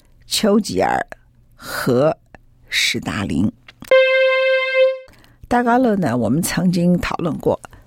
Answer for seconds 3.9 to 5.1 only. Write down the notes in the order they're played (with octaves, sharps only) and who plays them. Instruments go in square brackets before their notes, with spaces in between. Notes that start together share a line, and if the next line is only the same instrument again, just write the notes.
[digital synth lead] C5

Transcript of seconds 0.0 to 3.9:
丘吉尔和史达林。